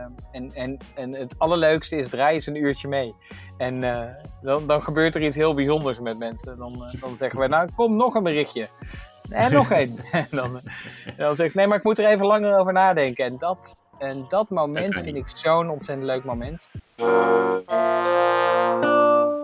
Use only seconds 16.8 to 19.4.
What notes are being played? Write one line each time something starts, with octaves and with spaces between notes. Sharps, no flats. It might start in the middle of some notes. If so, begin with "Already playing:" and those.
F#2 A#2 A#4
A#2 F3 E5
C5
D4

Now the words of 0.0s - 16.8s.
en, en, en het allerleukste is, draai eens een uurtje mee. En dan, dan gebeurt er iets heel bijzonders met mensen. Dan, dan zeggen we, nou kom nog een berichtje. En nog één. en dan, dan zeggen ze, nee, maar ik moet er even langer over nadenken. En dat, en dat moment vind ik zo'n ontzettend leuk moment.